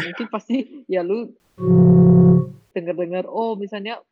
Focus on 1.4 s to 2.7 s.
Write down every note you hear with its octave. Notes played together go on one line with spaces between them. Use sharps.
A2 C#3 F3 F#3 F#4